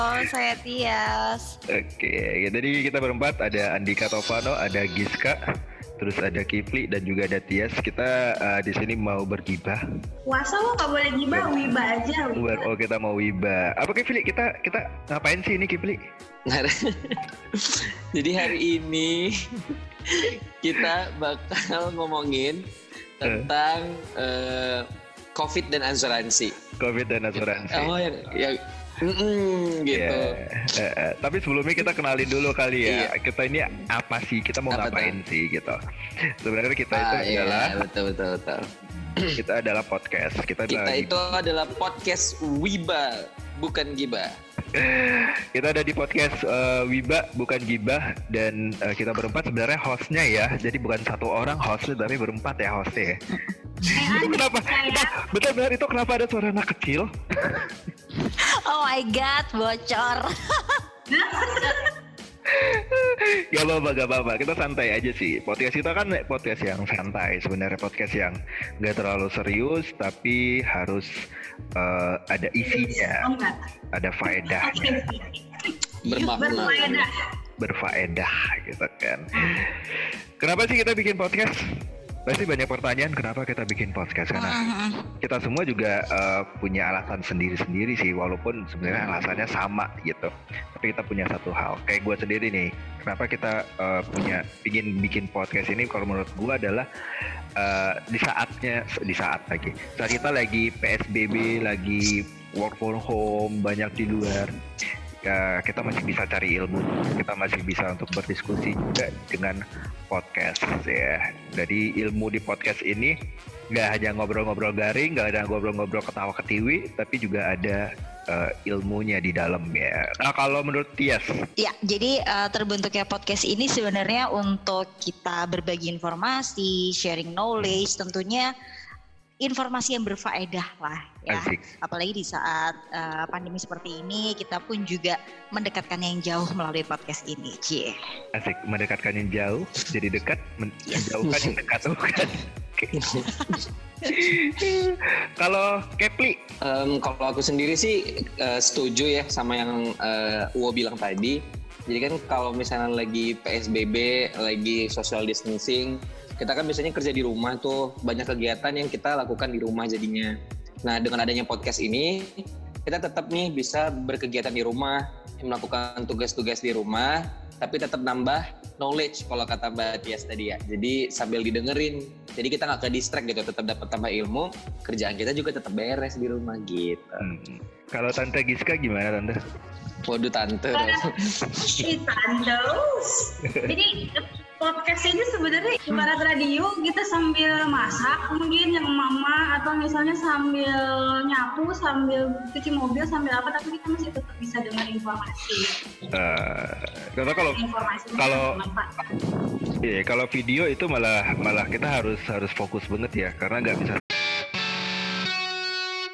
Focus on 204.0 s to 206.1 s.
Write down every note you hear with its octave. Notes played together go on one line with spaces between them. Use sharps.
G#4 D5
F#3 A4
F#4